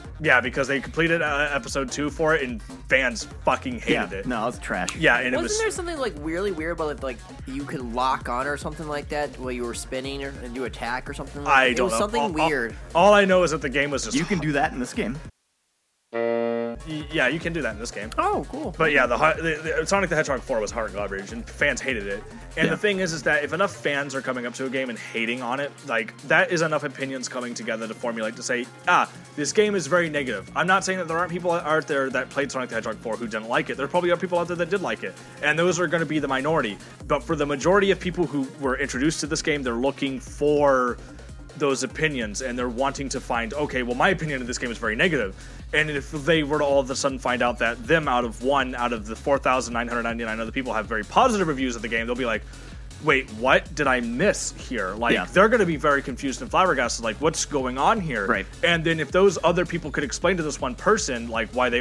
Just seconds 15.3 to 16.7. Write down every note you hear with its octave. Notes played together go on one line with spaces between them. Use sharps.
A#2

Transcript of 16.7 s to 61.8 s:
Yeah, you can do that in this game. Oh, cool. But yeah, the, hu- the, the Sonic the Hedgehog 4 was hard garbage, and fans hated it. And Yeah. the thing is, is that if enough fans are coming up to a game and hating on it, like that is enough opinions coming together to formulate to say, ah, this game is very negative. I'm not saying that there aren't people out there that played Sonic the Hedgehog 4 who didn't like it. There probably are people out there that did like it, and those are going to be the minority. But for the majority of people who were introduced to this game, they're looking for those opinions and they're wanting to find okay well my opinion of this game is very negative and if they were to all of a sudden find out that them out of one out of the 4999 other people have very positive reviews of the game they'll be like wait what did i miss here like Yeah. they're going to be very confused and flabbergasted like what's going on here Right. and then if those other people could explain to this one person like why they